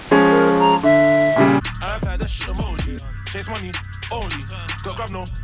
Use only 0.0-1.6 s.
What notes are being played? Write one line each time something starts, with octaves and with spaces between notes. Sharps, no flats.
F3 G#3 C#4
A#4
A#5
D3 E5
A#2 C#3 G3